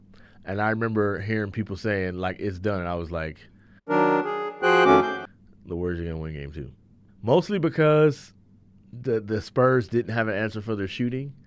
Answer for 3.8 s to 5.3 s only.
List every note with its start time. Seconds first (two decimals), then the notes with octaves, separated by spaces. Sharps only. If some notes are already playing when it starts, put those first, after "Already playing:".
3.89 D#3 F#3 D4 A#4
4.25 G#4
4.63 F3 F#4 G#4 C5 G5 F#6
4.85 F2 D#3 A3 C#4 F#4 D6
5.02 G6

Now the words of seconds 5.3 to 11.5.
the Warriors are going to win game two. Mostly because the, the Spurs didn't have an answer for their shooting.